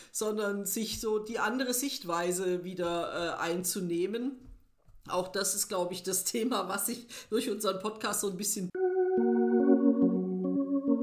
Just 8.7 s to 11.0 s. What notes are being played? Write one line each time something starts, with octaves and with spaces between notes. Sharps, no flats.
F#4
A#3
C#4
F#3
C#4
A#3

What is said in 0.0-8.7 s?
sondern sich so die andere Sichtweise wieder äh, einzunehmen. Auch das ist, glaube ich, das Thema, was sich durch unseren Podcast so ein bisschen